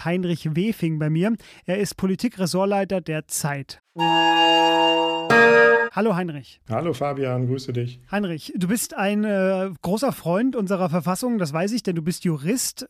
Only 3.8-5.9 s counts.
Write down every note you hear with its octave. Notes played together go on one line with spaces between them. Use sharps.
E3 G#5 A#5
A#3 D5 D#6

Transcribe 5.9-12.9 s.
Hallo Heinrich. Hallo Fabian, grüße dich. Heinrich, du bist ein äh, großer Freund unserer Verfassung, das weiß ich, denn du bist Jurist.